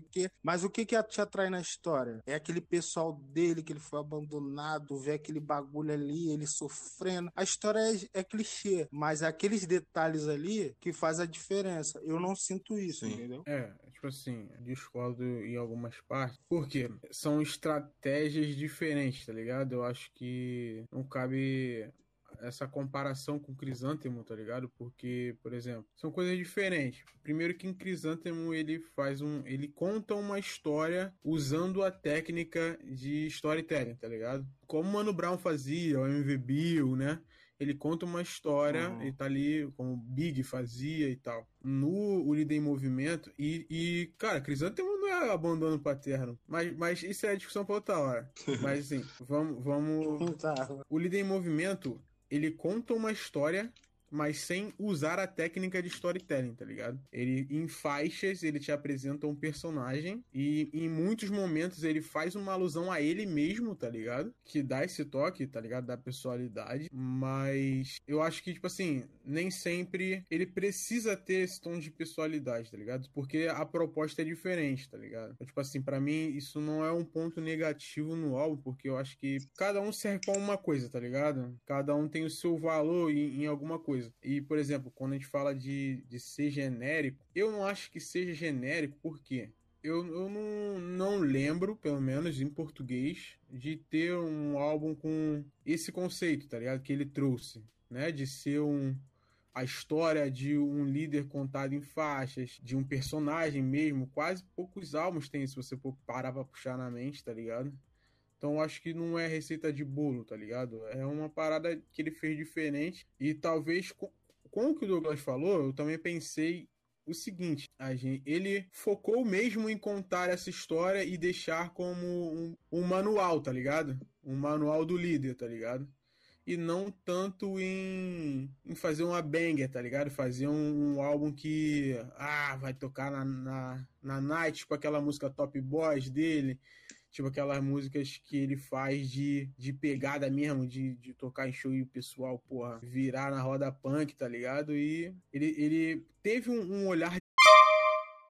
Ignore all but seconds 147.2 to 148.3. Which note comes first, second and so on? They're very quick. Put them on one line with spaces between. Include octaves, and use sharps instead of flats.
C6 D6 D#5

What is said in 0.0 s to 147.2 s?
o quê. Mas o que que te atrai na história? É aquele pessoal dele que ele foi abandonado, ver aquele bagulho ali, ele sofrendo. A história é, é clichê, mas é aqueles detalhes ali que faz a diferença. Eu não sinto isso, Sim. entendeu? É, tipo assim, discordo em algumas partes. Por quê? São estratégias diferentes, tá ligado? Eu acho que não cabe essa comparação com Crisântemo, tá ligado? Porque, por exemplo, são coisas diferentes. Primeiro que em Crisântemo ele faz um, ele conta uma história usando a técnica de storytelling, tá ligado? Como o Mano Brown fazia, o MV Bill, né? Ele conta uma história uhum. e tá ali como Big fazia e tal. No O Líder em Movimento e, e cara, Crisântemo não é abandono paterno, mas, mas isso é discussão pra outra hora. mas assim, vamos, vamos... Tá. O Líder em Movimento ele conta uma história mas sem usar a técnica de storytelling, tá ligado? Ele, em faixas, ele te apresenta um personagem e em muitos momentos ele faz uma alusão a ele mesmo, tá ligado? Que dá esse toque, tá ligado? Da personalidade, mas eu acho que, tipo assim, nem sempre ele precisa ter esse tom de personalidade, tá ligado? Porque a proposta é diferente, tá ligado? Então, tipo assim, para mim isso não é um ponto negativo no álbum, porque eu acho que cada um serve pra uma coisa, tá ligado? Cada um tem o seu valor em, em alguma coisa coisa. E, por exemplo, quando a gente fala de, de ser genérico, eu não acho que seja genérico, por quê? Eu, eu não, não lembro, pelo menos em português, de ter um álbum com esse conceito, tá ligado? Que ele trouxe, né? De ser um, a história de um líder contado em faixas, de um personagem mesmo. Quase poucos álbuns tem, se você parar pra puxar na mente, tá ligado? Então acho que não é receita de bolo, tá ligado? É uma parada que ele fez diferente. E talvez com, com o que o Douglas falou, eu também pensei o seguinte, a gente, ele focou mesmo em contar essa história e deixar como um, um, manual, tá ligado? Um manual do líder, tá ligado? E não tanto em, em fazer uma banger, tá ligado? Fazer um, um álbum que ah, vai tocar na, na, na night com aquela música Top Boys dele Tipo aquelas músicas que ele faz de, de pegada mesmo, de, de tocar em show e o pessoal, porra, virar na roda punk, tá ligado? E ele, ele teve um, um olhar